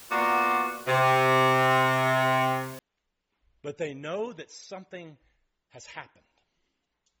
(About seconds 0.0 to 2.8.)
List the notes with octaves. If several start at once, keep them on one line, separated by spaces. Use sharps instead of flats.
A#3 B3 F4 F#4 D5
C3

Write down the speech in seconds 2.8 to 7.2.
But they know that something has happened.